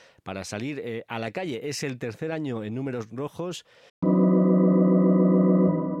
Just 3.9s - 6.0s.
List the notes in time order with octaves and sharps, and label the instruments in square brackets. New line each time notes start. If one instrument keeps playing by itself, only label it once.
[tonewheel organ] E3 F#3 C4 D4 D#4 B4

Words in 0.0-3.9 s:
para salir eh, a la calle. Es el tercer año en números rojos